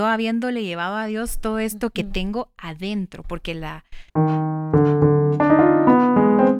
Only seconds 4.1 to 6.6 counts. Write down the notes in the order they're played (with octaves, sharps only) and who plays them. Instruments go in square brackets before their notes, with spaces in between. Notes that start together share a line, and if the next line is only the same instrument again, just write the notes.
[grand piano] D#3
D3
D3
D4
D#4
F4
B3
G#3
C4